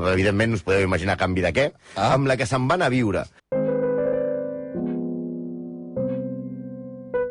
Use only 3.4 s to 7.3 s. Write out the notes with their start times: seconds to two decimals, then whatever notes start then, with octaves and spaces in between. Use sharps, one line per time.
3.52 D#3 G#3 C4 C5
3.68 B4
3.82 B4
3.98 D5
4.05 C5
4.13 D5
4.74 F3 G#3 B3
5.96 C3 G3 B3 C5
7.14 B4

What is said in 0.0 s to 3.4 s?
evidentment us podeu imaginar a canvi de què, Ah. amb la que se'n va anar a viure.